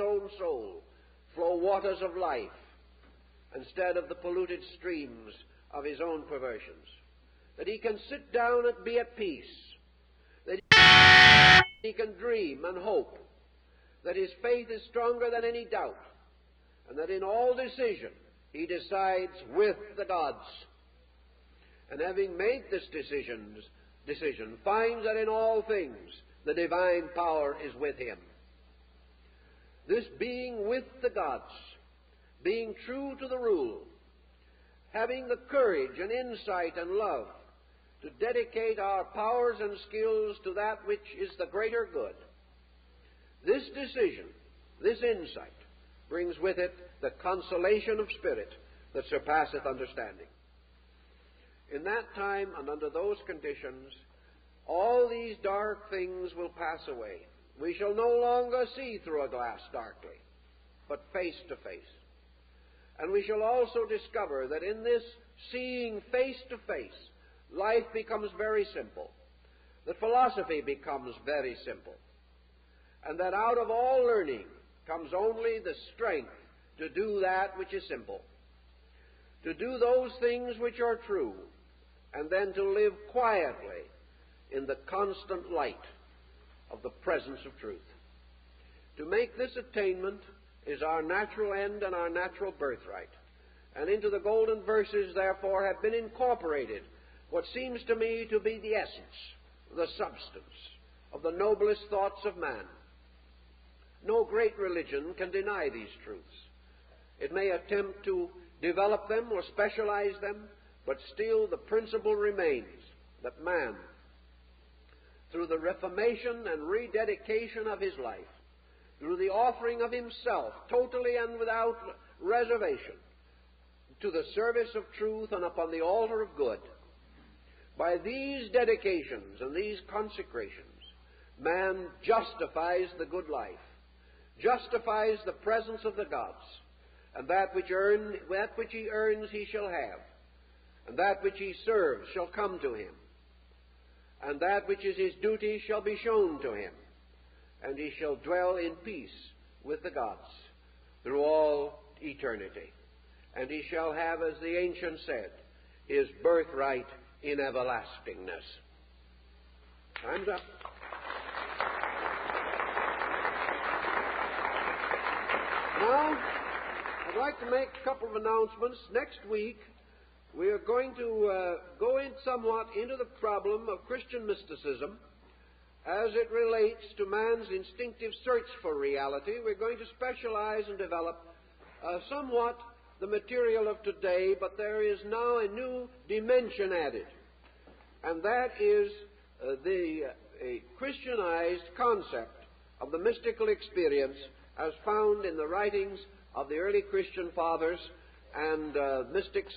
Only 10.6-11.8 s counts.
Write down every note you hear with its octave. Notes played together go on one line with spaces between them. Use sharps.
F#4 A4